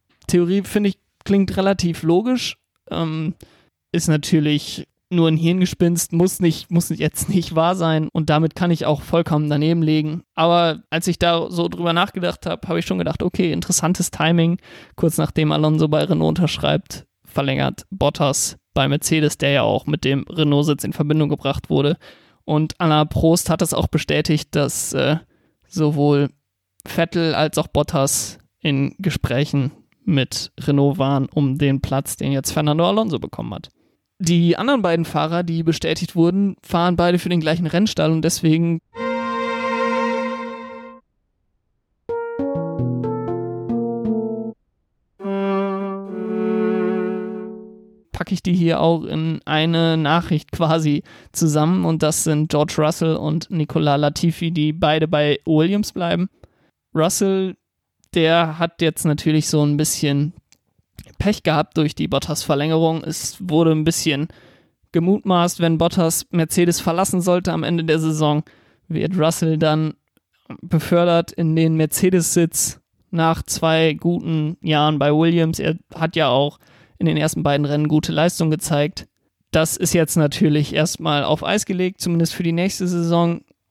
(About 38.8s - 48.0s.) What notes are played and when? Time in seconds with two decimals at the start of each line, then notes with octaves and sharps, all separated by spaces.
38.97 A#3 A#4 C5
42.09 A#4
42.39 C#4
42.55 E3
42.79 B2
43.04 A4
43.28 F4
43.69 A#3
44.05 A3
45.22 G3
46.11 F#3 A3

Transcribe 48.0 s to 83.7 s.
packe ich die hier auch in eine Nachricht quasi zusammen und das sind George Russell und Nicolas Latifi, die beide bei Williams bleiben. Russell, der hat jetzt natürlich so ein bisschen Pech gehabt durch die Bottas-Verlängerung. Es wurde ein bisschen gemutmaßt, wenn Bottas Mercedes verlassen sollte am Ende der Saison, wird Russell dann befördert in den Mercedes-Sitz nach zwei guten Jahren bei Williams. Er hat ja auch in den ersten beiden Rennen gute Leistung gezeigt. Das ist jetzt natürlich erstmal auf Eis gelegt, zumindest für die nächste Saison.